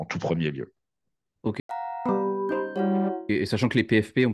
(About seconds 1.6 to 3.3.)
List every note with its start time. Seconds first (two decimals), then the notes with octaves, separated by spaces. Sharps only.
1.69 F5 F#5 A#5
2.06 G3 B3 G4 B5
2.49 C#4 D#4 C5 G6
2.76 G3 E4 F#4 C#5 F#5